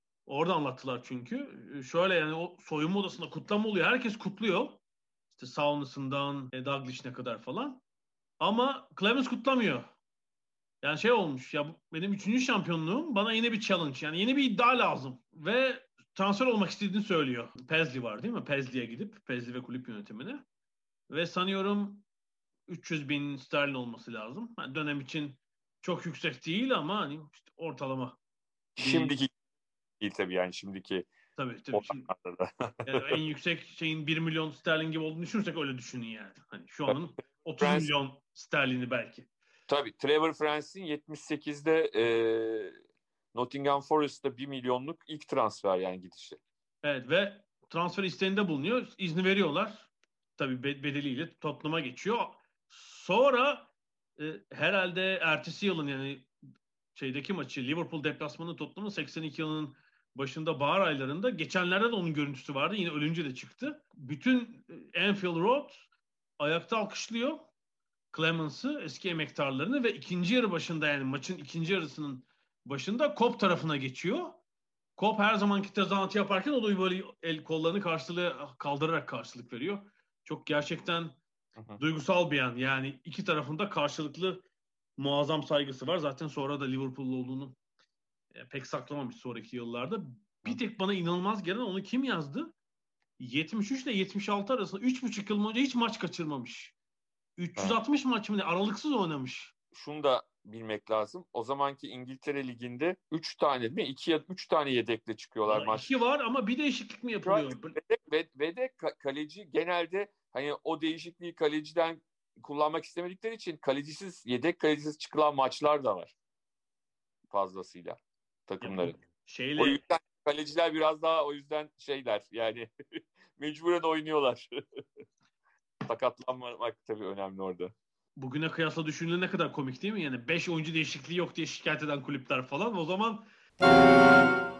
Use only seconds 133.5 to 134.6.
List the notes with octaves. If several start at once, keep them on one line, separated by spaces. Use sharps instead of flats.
E2 C3 F#3 F#4 F5